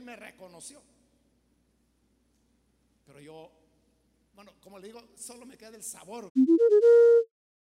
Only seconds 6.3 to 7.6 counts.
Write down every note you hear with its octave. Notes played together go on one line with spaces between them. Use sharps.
C4
E4
A#4
G#4
A#4